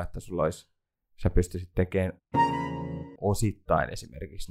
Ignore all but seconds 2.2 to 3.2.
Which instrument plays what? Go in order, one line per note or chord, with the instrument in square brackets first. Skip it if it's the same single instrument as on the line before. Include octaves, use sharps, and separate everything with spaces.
[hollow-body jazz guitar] E2 C#3 F3 A#3 C#4 [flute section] A#5
[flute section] B5